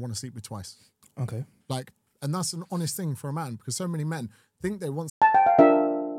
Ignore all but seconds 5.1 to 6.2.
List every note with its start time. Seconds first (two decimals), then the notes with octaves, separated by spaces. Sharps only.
5.22 A5
5.34 G5
5.46 F5
5.59 D4 F4 A#4 E5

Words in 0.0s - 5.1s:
want to sleep with twice." Okay. Like, and that's an honest thing for a man because so many men think they want